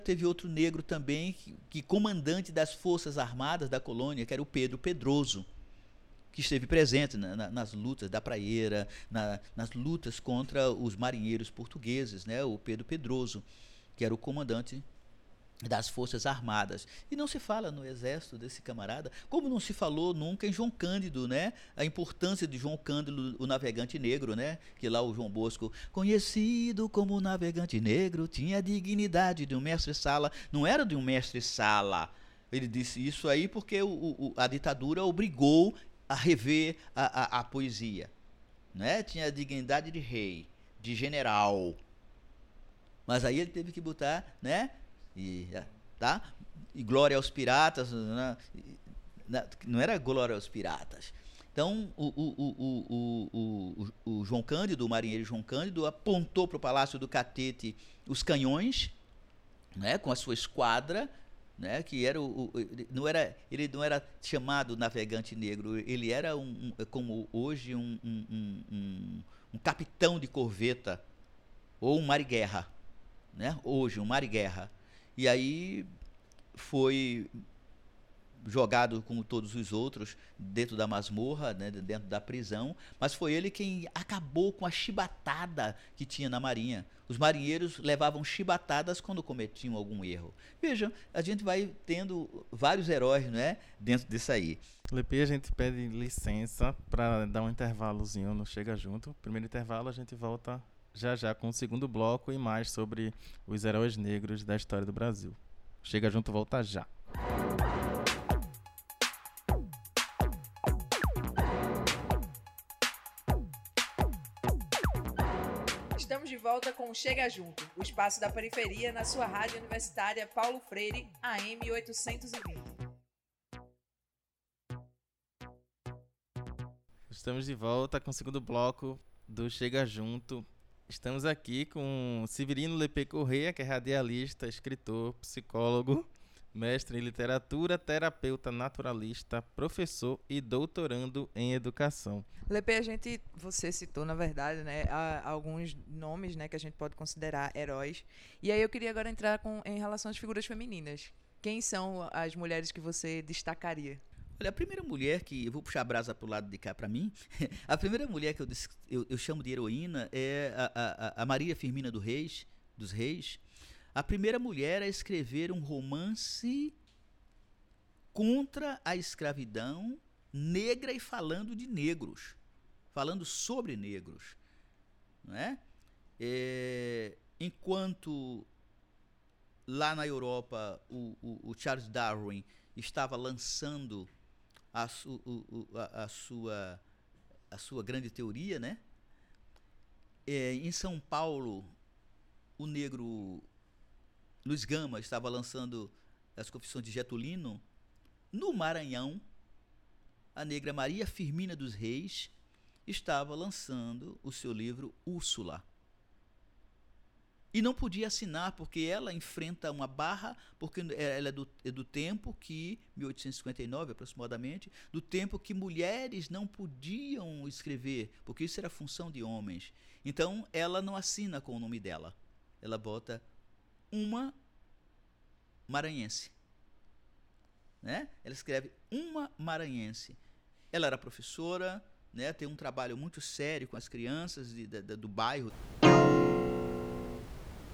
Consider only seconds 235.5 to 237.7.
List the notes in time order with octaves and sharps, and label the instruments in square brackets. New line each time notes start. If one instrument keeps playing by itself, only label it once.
[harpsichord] B1 F4 A#5 [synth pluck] C#3 F3 D#4